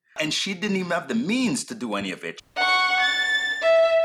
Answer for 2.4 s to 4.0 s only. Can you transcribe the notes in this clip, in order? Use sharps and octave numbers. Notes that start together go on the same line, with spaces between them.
F#5 C#6
A6
E5